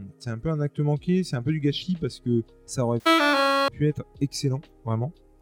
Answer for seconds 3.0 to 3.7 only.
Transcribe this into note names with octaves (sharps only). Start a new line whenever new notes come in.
E4
D4
C#4